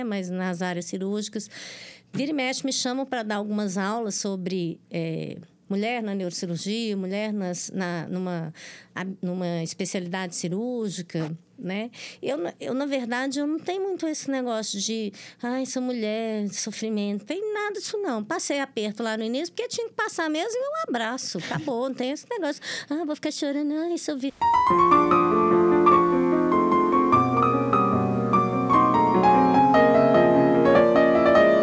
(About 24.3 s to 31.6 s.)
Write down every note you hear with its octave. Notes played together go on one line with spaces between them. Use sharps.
A#5
B5
F3 C6
C#6
D4 D6
F3 D#6
A3
F3
D4
D6
F3 C#6
C4
D#4
A3 C6
F3 C6
C4 C#6
B2 D6
A#3 D6
D#6
C#4
G3 D#6
B2
A#3
F#3 D6
C4
C#6
D#4 C6
A3 A#5
F#3
G#5
C4
C#3 G#5
A#3 D#5
C#3 E5
F3 D#5
C#3
A#3
C#5
F3 D5
C#4 D#5
E4 E5
D5
G#3 D#5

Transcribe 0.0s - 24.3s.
Mas nas áreas cirúrgicas. Vira e mexe, me chamam para dar algumas aulas sobre... É, mulher na neurocirurgia, mulher nas, na, numa, numa especialidade cirúrgica, né? Eu, eu, na verdade, eu não tenho muito esse negócio de, ai, essa mulher, sofrimento, tem nada disso não. Passei aperto lá no início, porque tinha que passar mesmo e um abraço, acabou, não tem esse negócio. Ah, vou ficar chorando, ai, sou vi...